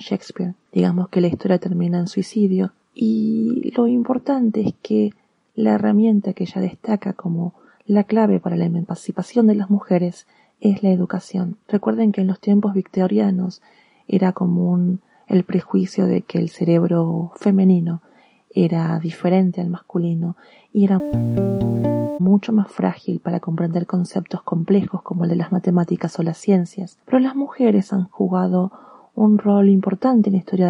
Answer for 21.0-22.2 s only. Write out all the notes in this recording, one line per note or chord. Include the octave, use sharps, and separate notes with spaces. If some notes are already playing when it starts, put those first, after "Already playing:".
Already playing: D4
A#2
G3
A#2
D4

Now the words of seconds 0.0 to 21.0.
Shakespeare. Digamos que la historia termina en suicidio y lo importante es que la herramienta que ella destaca como la clave para la emancipación de las mujeres es la educación. Recuerden que en los tiempos victorianos era común el prejuicio de que el cerebro femenino era diferente al masculino y era